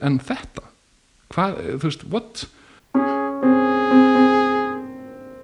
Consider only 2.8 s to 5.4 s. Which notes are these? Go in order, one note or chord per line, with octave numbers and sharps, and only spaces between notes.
C#4 G#4
C4 G#4
C4
C4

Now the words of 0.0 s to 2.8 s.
en þetta? Hvað, þú veist, what?